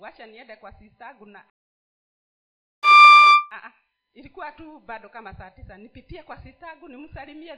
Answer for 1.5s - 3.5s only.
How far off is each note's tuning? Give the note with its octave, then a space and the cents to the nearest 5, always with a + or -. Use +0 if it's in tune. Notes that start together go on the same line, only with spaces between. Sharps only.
D6 +15